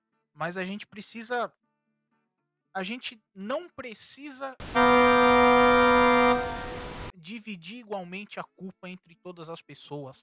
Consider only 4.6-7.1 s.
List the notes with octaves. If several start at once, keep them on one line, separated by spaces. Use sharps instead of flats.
B3 F5 A#5 D6 G6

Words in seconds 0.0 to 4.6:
Mas a gente precisa. A gente não precisa